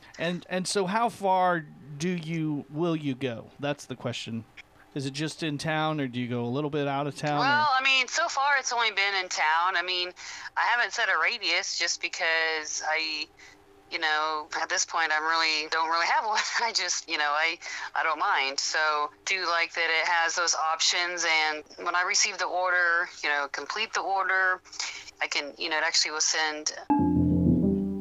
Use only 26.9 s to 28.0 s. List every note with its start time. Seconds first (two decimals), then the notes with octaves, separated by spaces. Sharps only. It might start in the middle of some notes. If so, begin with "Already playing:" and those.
Already playing: D4
26.99 F2
27.15 F1
27.30 F1
27.46 E2
27.62 G3